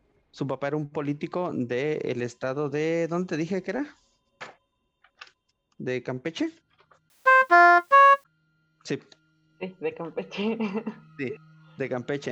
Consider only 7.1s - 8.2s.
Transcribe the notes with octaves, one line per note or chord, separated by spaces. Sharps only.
C5
F4
C#5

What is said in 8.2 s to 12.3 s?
Sí. de Campeche. Sí, de Campeche.